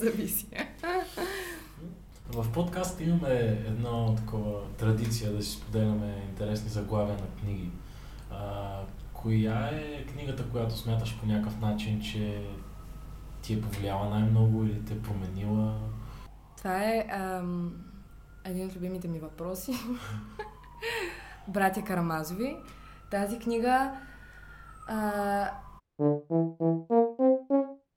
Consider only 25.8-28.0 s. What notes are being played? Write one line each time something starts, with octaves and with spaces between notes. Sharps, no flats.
D3
E3
E3
A#3
C4
C#4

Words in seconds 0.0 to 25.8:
зависи. В подкаст имаме една такова традиция да си споделяме интересни заглавия на книги. А, коя е книгата, която смяташ по някакъв начин, че ти е повлияла най-много или те е променила? Това е ам, един от любимите ми въпроси. Братя Карамазови. Тази книга а,